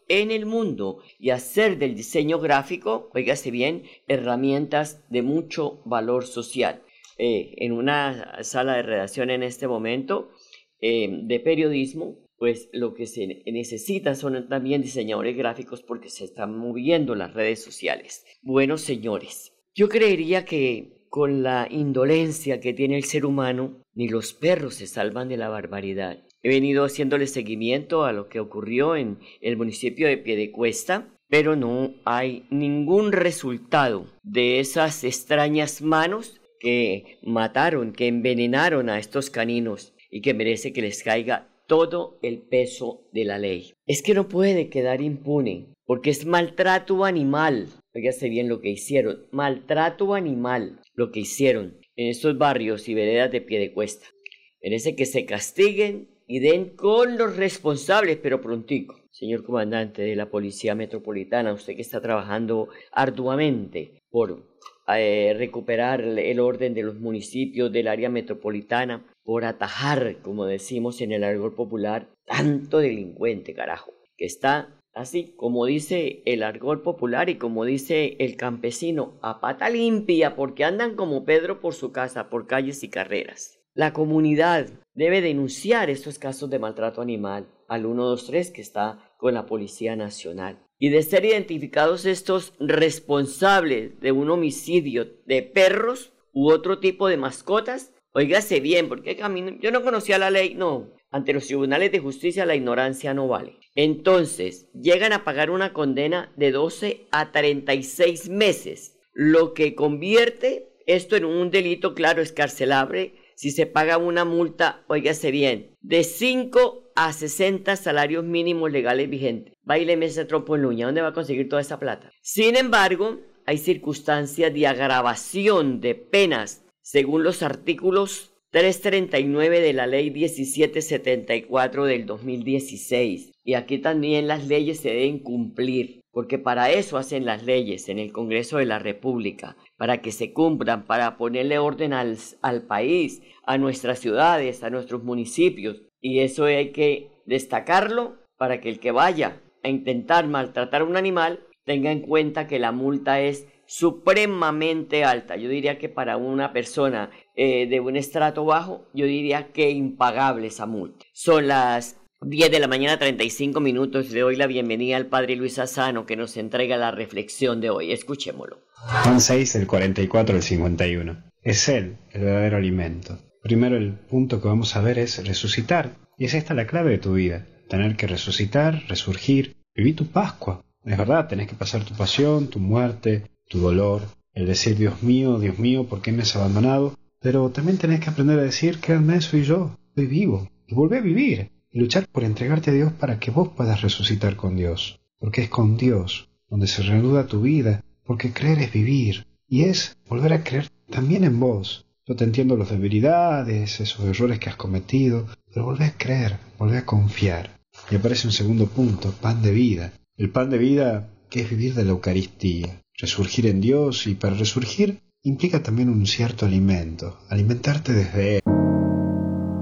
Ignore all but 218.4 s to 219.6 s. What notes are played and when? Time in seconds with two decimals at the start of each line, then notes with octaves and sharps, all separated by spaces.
218.46 F#2 D3 A3 C4 D#4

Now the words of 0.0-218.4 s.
en el mundo y hacer del diseño gráfico, oígase bien, herramientas de mucho valor social. Eh, en una sala de redacción en este momento eh, de periodismo, pues lo que se necesita son también diseñadores gráficos porque se están moviendo las redes sociales. Bueno, señores, yo creería que con la indolencia que tiene el ser humano, ni los perros se salvan de la barbaridad. He venido haciéndole seguimiento a lo que ocurrió en el municipio de Piedecuesta, pero no hay ningún resultado de esas extrañas manos que mataron, que envenenaron a estos caninos y que merece que les caiga todo el peso de la ley. Es que no puede quedar impune, porque es maltrato animal. Fíjate bien lo que hicieron, maltrato animal, lo que hicieron en estos barrios y veredas de pie de cuesta. Merece que se castiguen y den con los responsables, pero prontico. Señor comandante de la Policía Metropolitana, usted que está trabajando arduamente por eh, recuperar el orden de los municipios del área metropolitana, por atajar, como decimos en el argot popular, tanto delincuente, carajo, que está así, como dice el argot popular y como dice el campesino, a pata limpia, porque andan como Pedro por su casa, por calles y carreras. La comunidad debe denunciar estos casos de maltrato animal al 123 que está con la Policía Nacional y de ser identificados estos responsables de un homicidio de perros u otro tipo de mascotas, oígase bien, porque yo no conocía la ley, no, ante los tribunales de justicia la ignorancia no vale. Entonces, llegan a pagar una condena de 12 a 36 meses, lo que convierte esto en un delito, claro, escarcelable, si se paga una multa, oígase bien, de 5 a 60 salarios mínimos legales vigentes. Baileme ese trompo en luña, ¿dónde va a conseguir toda esa plata? Sin embargo, hay circunstancias de agravación de penas según los artículos 339 de la ley 1774 del 2016. Y aquí también las leyes se deben cumplir, porque para eso hacen las leyes en el Congreso de la República, para que se cumplan, para ponerle orden al, al país, a nuestras ciudades, a nuestros municipios. Y eso hay que destacarlo para que el que vaya a intentar maltratar a un animal tenga en cuenta que la multa es supremamente alta. Yo diría que para una persona eh, de un estrato bajo, yo diría que impagable esa multa. Son las 10 de la mañana, 35 minutos. Le doy la bienvenida al padre Luis Asano que nos entrega la reflexión de hoy. Escuchémoslo. Juan 6, el 44, el 51. Es Él el verdadero alimento. Primero el punto que vamos a ver es resucitar. Y es esta la clave de tu vida. Tener que resucitar, resurgir, vivir tu Pascua. Es verdad, tenés que pasar tu pasión, tu muerte, tu dolor, el decir Dios mío, Dios mío, ¿por qué me has abandonado? Pero también tenés que aprender a decir, créanme, soy yo, soy vivo, y volver a vivir. y luchar por entregarte a Dios para que vos puedas resucitar con Dios, porque es con Dios donde se reanuda tu vida, porque creer es vivir, y es volver a creer también en vos. Yo te entiendo las debilidades, esos errores que has cometido, pero volvé a creer, volvé a confiar. Y aparece un segundo punto, pan de vida. El pan de vida que es vivir de la Eucaristía, resurgir en Dios y para resurgir implica también un cierto alimento, alimentarte desde